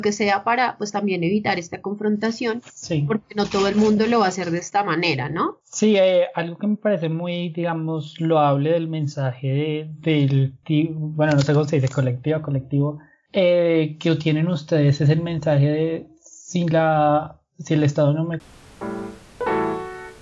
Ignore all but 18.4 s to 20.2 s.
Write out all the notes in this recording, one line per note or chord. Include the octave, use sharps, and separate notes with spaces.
A2 G3
B4
A2 E3 G3 F#4 A4